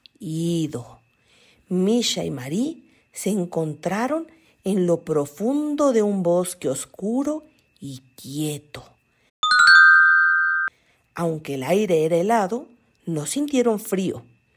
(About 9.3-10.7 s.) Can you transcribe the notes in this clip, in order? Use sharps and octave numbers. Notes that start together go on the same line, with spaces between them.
D#6
F#6
F6
G6
D#6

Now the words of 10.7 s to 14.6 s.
Aunque el aire era helado, no sintieron frío.